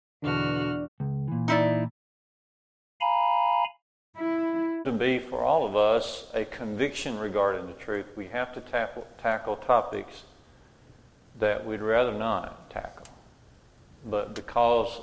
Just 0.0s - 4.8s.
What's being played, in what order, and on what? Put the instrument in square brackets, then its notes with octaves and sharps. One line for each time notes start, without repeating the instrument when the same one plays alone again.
[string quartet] E2 F#4 F6 [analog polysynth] B2 D3 [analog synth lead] D4
[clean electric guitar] C#2
A#2 E3
[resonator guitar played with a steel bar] D#4 E4 D5
[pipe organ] F5 G#5 A#5 B5
[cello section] E4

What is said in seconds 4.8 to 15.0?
to be for all of us a conviction regarding the truth, we have to tackle, tackle topics that we'd rather not tackle. But because